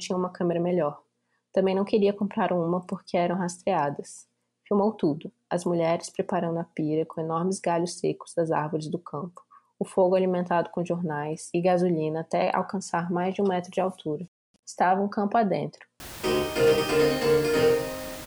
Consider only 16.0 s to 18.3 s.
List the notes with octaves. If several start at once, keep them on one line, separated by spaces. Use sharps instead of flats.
D2 D3 D#4 G4
C2 C3 D#3 D4 F4
D#4 G4
D#4 G4
D#2 D3 D4 F4
C4 D#4
C4
D#2 D3 A#3 D4
F4
F2 C3 D#3 C4 D#4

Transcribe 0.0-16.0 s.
tinha uma câmera melhor. Também não queria comprar uma porque eram rastreadas. Filmou tudo: as mulheres preparando a pira com enormes galhos secos das árvores do campo, o fogo alimentado com jornais e gasolina até alcançar mais de um metro de altura. Estava um campo adentro.